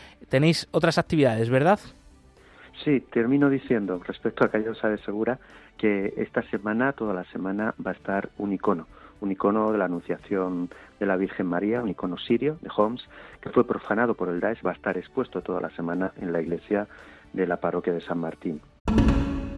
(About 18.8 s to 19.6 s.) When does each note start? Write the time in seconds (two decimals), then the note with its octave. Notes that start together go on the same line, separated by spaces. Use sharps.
18.88 A3
18.98 C#4
19.08 C#4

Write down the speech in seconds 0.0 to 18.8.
tenéis otras actividades, ¿verdad? Sí, termino diciendo respecto a Callosa de Segura que esta semana, toda la semana, va a estar un icono un icono de la Anunciación de la Virgen María, un icono sirio de Homs, que fue profanado por el Daesh, va a estar expuesto toda la semana en la iglesia de la parroquia de San Martín,